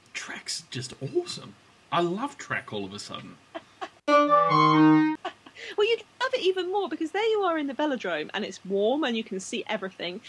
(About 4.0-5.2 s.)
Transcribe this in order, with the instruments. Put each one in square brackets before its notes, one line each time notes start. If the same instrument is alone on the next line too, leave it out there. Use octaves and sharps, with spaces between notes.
[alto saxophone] D4
[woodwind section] E3 [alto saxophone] D5
[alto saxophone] D#3 [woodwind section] C6 C#6
[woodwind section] D#4